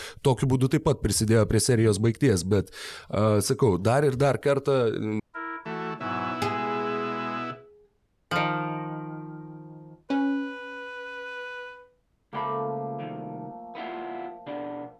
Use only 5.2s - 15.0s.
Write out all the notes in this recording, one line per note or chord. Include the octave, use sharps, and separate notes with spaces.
E4 A#4
E3 A3 F#4
G#2 B2 F#3 E4
G#3 G#4
D#3 F3
C#4 B4
C#2 F3 A3 A#3 G4 B5
C2 D#3
B3 E4 F4
B2 B3 D4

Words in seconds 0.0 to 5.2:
tokiu būdu taip pat prisidėjo prie serijos baigties, bet uh, sakau, dar ir dar kartą,